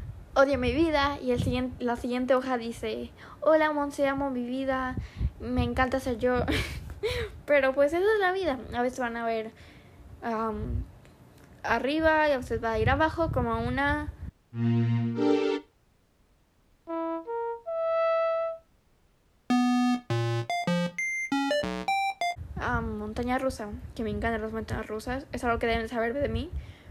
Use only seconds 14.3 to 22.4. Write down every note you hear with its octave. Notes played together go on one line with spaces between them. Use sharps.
A#2 A#3
D4 G4 A4 A#4
E4
A#4
E5
B3
A#2
F5
F3
C7
C#4
D5
B1
G5
F5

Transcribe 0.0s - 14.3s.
odio mi vida y el siguiente, la siguiente hoja dice, hola Monse, amo mi vida, me encanta ser yo. Pero pues eso es la vida. A veces van a ver arriba y a veces va a ir abajo como una